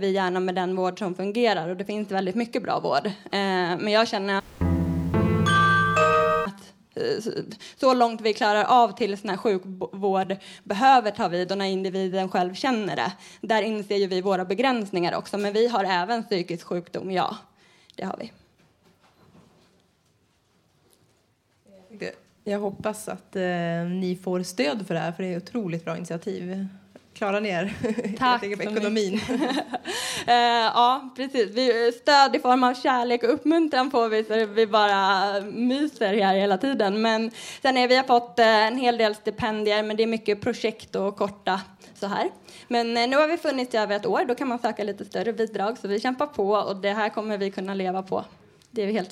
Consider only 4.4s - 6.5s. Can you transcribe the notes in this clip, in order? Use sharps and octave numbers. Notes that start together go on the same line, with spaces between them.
F2 E3
G#2 E3 F3 A3
D6 G6 G7
A#4 D#5 D#6 E7